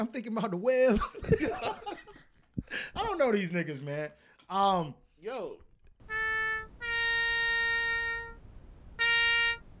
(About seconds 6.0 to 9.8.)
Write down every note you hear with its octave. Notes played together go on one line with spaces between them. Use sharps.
A4
A#4
A#4